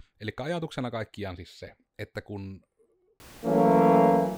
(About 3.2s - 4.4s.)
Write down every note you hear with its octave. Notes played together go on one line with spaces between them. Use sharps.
E3 F#3 A3 A#3 C#4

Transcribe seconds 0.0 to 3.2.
Eli ajatuksena kaikkiaan siis se, että kun